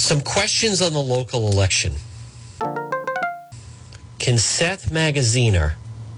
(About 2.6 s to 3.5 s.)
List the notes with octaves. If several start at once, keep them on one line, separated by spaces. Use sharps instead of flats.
D3 F3 A#3 A4
A#4
C5
C5
F#5
F5